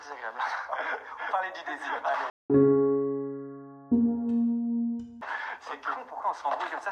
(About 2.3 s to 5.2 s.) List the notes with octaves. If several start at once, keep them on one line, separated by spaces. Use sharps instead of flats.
C#3 C#4
A#3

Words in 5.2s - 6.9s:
C'est con, pourquoi on s'embrouille comme ça?